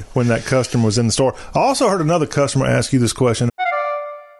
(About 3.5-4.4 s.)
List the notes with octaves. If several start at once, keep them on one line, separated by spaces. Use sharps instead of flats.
F#5
F5
D5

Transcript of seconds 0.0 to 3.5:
when that customer was in the store. I also heard another customer ask you this question.